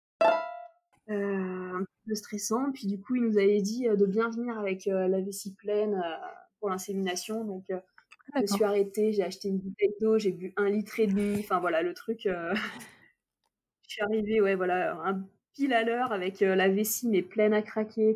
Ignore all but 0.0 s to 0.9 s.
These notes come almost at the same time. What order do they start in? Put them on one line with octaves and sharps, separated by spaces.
E5 A5 F5 B5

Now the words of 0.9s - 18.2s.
Euh, un petit peu stressant. Puis du coup, il nous avait dit euh, de bien venir avec euh, la vessie pleine euh, pour l'insémination. Donc, je me suis arrêtée, j'ai acheté une bouteille d'eau, j'ai bu un litre et demi. Enfin voilà, le truc. je suis arrivée, ouais, voilà, un pile à l'heure avec la vessie mais pleine à craquer